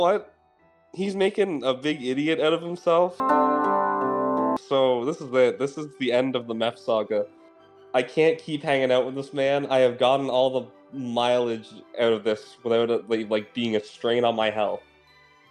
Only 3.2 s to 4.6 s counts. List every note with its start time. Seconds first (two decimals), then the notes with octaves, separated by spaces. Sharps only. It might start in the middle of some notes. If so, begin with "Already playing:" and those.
Already playing: G3 A3 C4
3.29 D3 D4
3.64 G3
4.01 C3
4.37 E3 A3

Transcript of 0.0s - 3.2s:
what? He's making a big idiot out of himself.